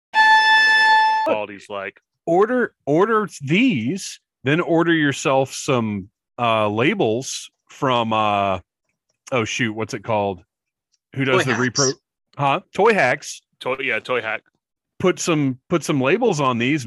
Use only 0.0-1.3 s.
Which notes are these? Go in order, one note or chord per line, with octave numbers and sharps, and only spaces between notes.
A5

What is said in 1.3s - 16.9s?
the quality's like. order order these, then order yourself some uh labels from uh oh shoot, what's it called? Who does Toy the repro Hacks. huh? Toy hacks. Toy yeah, toy hack. Put some put some labels on these,